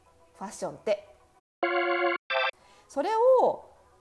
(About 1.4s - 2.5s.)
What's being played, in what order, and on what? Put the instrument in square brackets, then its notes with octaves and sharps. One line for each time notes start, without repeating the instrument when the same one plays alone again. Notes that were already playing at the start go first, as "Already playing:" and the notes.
[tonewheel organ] F4 C#5 F5 F#5
C5 E5 G5 A5 D6